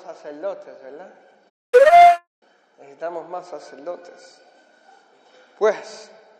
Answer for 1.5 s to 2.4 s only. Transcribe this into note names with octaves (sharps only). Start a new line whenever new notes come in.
B4
C#5
D#5
F5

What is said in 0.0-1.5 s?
sacerdotes, ¿verdad?